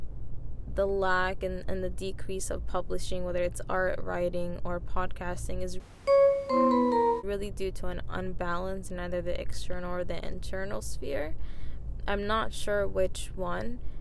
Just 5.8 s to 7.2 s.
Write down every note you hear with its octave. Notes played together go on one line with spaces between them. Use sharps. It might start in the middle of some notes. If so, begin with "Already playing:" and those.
C#5 C#6
B3 E4 C5 C6
B4 B5
A#4 A#5